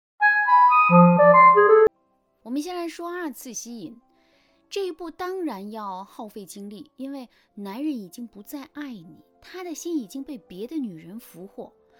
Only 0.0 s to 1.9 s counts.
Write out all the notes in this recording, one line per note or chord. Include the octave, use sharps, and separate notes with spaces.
G#5
B5
D#6
F3
D5
C6
G#4
A4